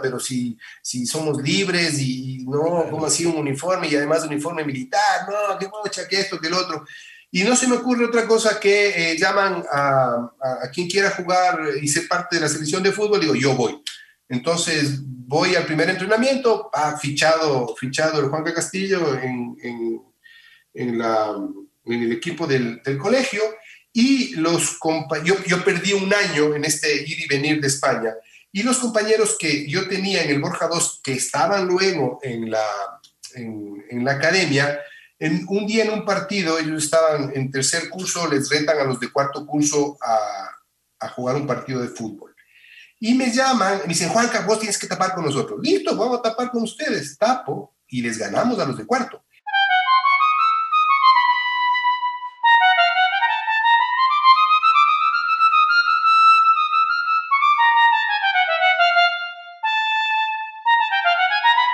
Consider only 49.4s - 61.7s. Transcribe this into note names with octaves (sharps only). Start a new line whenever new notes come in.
G#5
G5
F#5
C6
C#6
D#6
E6
D#6
C#6
C6
B5
B5
A#5
F#5
F5
F#5
G5
A#5
A5
A5
A#5
B5
C6
D6
C6
D#6
D#6
E6
D6
D#6
E6
F6
E6
E6
D#6
F6
E6
E6
E6
D#6
E6
F6
E6
C#6
D6
A#5
A#5
A5
G#5
G5
F#5
E5
F#5
F5
F5
A5
A#5
A5
G5
F5
F#5
G#5
A#5
B5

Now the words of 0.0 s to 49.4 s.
pero si, si somos libres y no, ¿cómo así un uniforme? Y además uniforme militar, no, qué mocha, que esto, que el otro. Y no se me ocurre otra cosa que eh, llaman a, a, a, quien quiera jugar y ser parte de la selección de fútbol, digo, yo voy. Entonces voy al primer entrenamiento, ha fichado, fichado el Juan Castillo en, en, en, la, en el equipo del, del colegio y los yo, yo perdí un año en este ir y venir de España y los compañeros que yo tenía en el Borja 2 que estaban luego en la, en, en la academia, en, un día en un partido, ellos estaban en tercer curso, les retan a los de cuarto curso a, a jugar un partido de fútbol. Y me llaman, me dicen, Juanca, vos tienes que tapar con nosotros. Listo, vamos a tapar con ustedes. Tapo y les ganamos a los de cuarto.